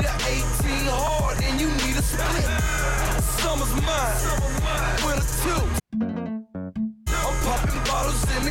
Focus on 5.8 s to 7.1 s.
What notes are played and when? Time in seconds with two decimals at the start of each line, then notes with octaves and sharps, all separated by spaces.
5.93 A3
6.00 F#2 A#3
6.09 A3
6.13 F2 A#3
6.25 A3
6.55 F#2
6.75 A3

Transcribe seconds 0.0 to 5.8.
a 18 hard, then you need a split. Summer's mine, winter too.